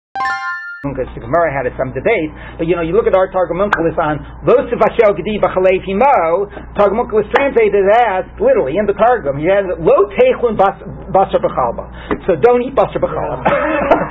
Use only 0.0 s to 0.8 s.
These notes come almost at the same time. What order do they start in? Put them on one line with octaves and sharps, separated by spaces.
G5 C6 A6 F6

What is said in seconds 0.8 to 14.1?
Onkelos the Gemara had some debate, but you know, you look at our targum Onkelos on Lo Sivashel Gedi B'Chalei Himo, targum Onkelos translated as literally in the targum, he has Lo Techlun Basar B'Chalba, so don't eat Basar B'Chalba.